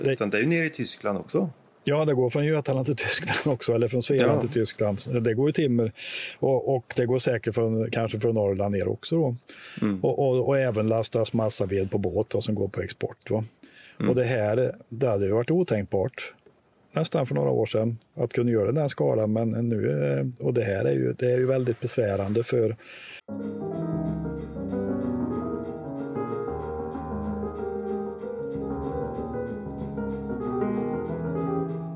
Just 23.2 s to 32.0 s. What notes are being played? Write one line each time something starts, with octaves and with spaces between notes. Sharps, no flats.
G#2 C#4
A#4
G#2
E3 G4
E4
E3
D#4
C#2
C#2
A#3
A#3
G2 C#4
G3 B3
B2 C#4
E2
A#2 D#4
G#4
A#3
E4
A#3
D#3
C#3
A#3
A#2 G#4
A#3
D#2
A#3
D#2
D#2
G#2 A#4
G#2 A#4
A#3 G#4
A#3 G4
G#3
G4
G#3 G#4
A#3 A#4
A#3 B4
C#3 A#4
C#2
G#4
D#2 A#4
A#4
D#2
B4
A#2 A#4
A#2 G#4
A#2 B4
G#3
C#2
C#2
G#2 A#4
G#2
B2 A#4
G#4
B2 G4
G#3 A#4
D#3 A#4
E2 A#4
E3 B4
C#3 A#4
G#4
C#3
G4
E3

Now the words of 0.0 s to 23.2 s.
Det, Utan det är ju nere i Tyskland också. Ja, det går från Götaland till Tyskland också, eller från Svealand ja. till Tyskland. Det går ju timmer och, och, det går säkert från, kanske från Norrland ner också. Mm. Och, och, och, även lastas massaved på båt då, som går på export. Mm. Och det här, det hade ju varit otänkbart nästan för några år sedan att kunna göra den skalan. Men nu, eh, och det här är ju, det är ju väldigt besvärande för